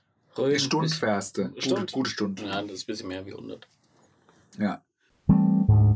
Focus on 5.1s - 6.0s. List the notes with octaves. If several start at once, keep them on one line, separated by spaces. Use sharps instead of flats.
E3 G3 A3 C4
D2 G#2